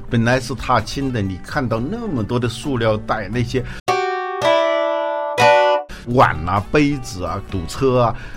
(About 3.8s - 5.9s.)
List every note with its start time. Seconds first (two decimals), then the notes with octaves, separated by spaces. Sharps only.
3.88 F#4 G4
4.42 D4 E4
5.38 D4 F#4 B4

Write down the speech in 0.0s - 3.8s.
本来是踏青的，你看到那么多的塑料袋、那些